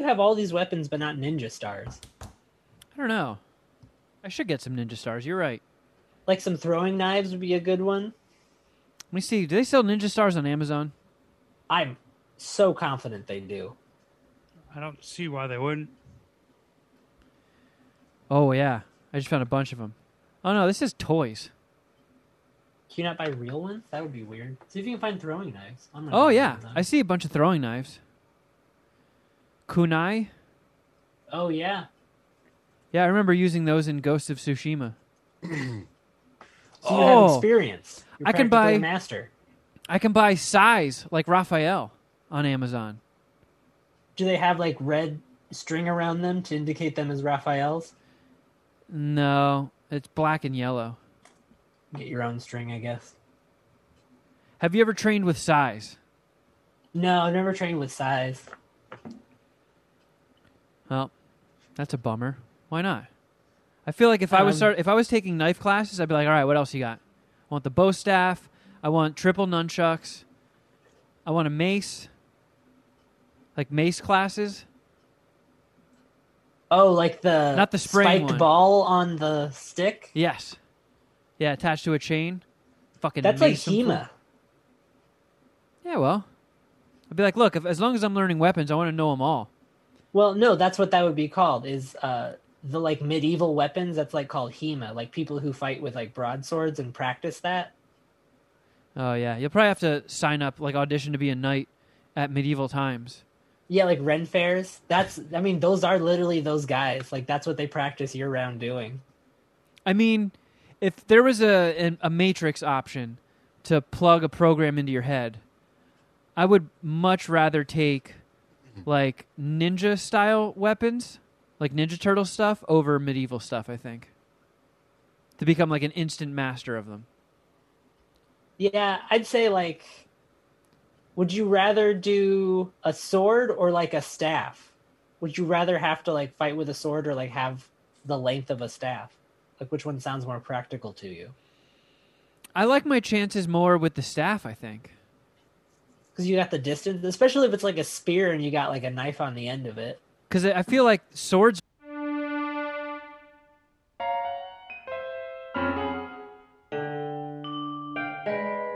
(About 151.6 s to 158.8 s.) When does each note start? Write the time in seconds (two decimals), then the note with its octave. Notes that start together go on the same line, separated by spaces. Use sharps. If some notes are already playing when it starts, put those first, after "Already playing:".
151.79 D4
154.00 C#5 F5 A#5
154.25 F#5
154.70 D#7
154.87 C5 E5
155.54 F2 C4 C#4 C#5 B5 F6
155.76 G#4 F#5
156.72 D3 G5
157.44 D4
157.96 F5 G5
158.26 G#3 B4 D5 B5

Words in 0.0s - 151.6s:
have all these weapons but not ninja stars? I don't know. I should get some ninja stars. You're right. Like some throwing knives would be a good one. Let me see. Do they sell ninja stars on Amazon? I'm so confident they do. I don't see why they wouldn't. Oh yeah, I just found a bunch of them. Oh no, this is toys. Can you not buy real ones? That would be weird. See if you can find throwing knives. I'm Oh yeah, I see a bunch of throwing knives. Kunai. Oh yeah. Yeah, I remember using those in Ghost of Tsushima. So you Oh. have experience. You're I can buy- master. I can buy sais like Raphael on Amazon. Do they have like red string around them to indicate them as Raphael's? No, it's black and yellow. Get your own string, I guess. Have you ever trained with sais? No, I've never trained with sais. Well, that's a bummer. Why not? I feel like if I was Um, start if I was taking knife classes, I'd be like, all right, what else you got? I want the bow staff. I want triple nunchucks. I want a mace. Like mace classes. Oh, like the Not the spraying spiked one. ball on the stick. Yes. Yeah, attached to a chain. Fucking. That's like them. Yeah, well, I'd be like, look, if, as long as I'm learning weapons, I want to know them all. Well, no, that's what that would be called. Is uh the like medieval weapons? That's like called Hema. Like people who fight with like broadswords and practice that. Oh yeah, you'll probably have to sign up, like audition to be a knight at medieval times. Yeah, like Ren fairs. That's I mean, those are literally those guys. Like that's what they practice year round doing. I mean, if there was a a matrix option to plug a program into your head, I would much rather take mm-hmm. like ninja style weapons, like Ninja Turtle stuff, over medieval stuff. I think to become like an instant master of them. Yeah, I'd say like would you rather do a sword or like a staff? Would you rather have to like fight with a sword or like have the length of a staff? Like which one sounds more practical to you? I like my chances more with the staff. I think. Because you got the distance, especially if it's like a spear and you got like a knife on the end of it. because I feel like swords